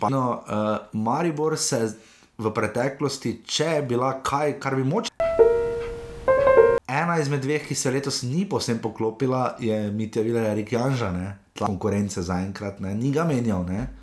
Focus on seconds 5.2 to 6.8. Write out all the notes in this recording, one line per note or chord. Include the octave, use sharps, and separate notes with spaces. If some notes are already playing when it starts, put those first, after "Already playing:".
Already playing: E5
A#4
C5
C#5
C5
A#4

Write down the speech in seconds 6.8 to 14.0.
Ena izmed dveh, ki se letos ni posebno poklopila, je Mitja Viler, Erik Janža, konkurence zaenkrat, ni ga menjal. Ne?